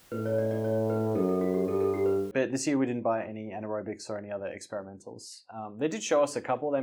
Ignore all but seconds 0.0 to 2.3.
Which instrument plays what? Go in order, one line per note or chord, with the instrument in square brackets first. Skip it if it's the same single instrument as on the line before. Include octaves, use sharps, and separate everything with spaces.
[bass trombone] A2 [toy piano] B4
[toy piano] C#5
D5
D5
C#5
B4
[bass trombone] F#2 [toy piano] A4
[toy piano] A4
F#4
G4
[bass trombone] G2 [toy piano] A4
[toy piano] A4
G4
B4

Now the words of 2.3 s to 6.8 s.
but this year we didn't buy any anaerobics or any other experimentals. Um, they did show us a couple. They